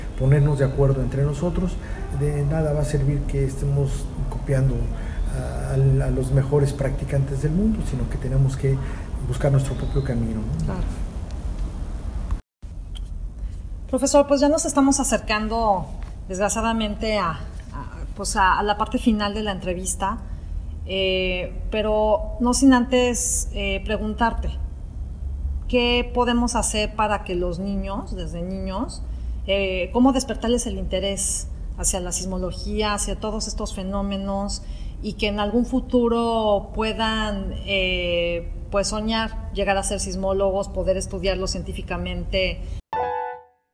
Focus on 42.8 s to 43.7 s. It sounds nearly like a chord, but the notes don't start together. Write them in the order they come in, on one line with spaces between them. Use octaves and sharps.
A5 B4 F#5 G#5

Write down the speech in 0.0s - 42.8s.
ponernos de acuerdo entre nosotros, de nada va a servir que estemos copiando a, los mejores practicantes del mundo, sino que tenemos que buscar nuestro propio camino. Profesor, pues ya nos estamos acercando desgraciadamente a, pues a, la parte final de la entrevista, eh, pero no sin antes eh, preguntarte, ¿qué podemos hacer para que los niños, desde niños, eh, cómo despertarles el interés hacia la sismología, hacia todos estos fenómenos y que en algún futuro puedan pues soñar llegar a ser sismólogos, poder estudiarlo científicamente,